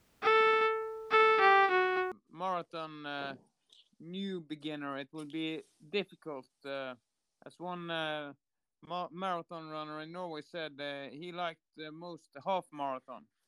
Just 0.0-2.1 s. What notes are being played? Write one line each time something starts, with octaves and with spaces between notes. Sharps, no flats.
A4
A4
G4
F#4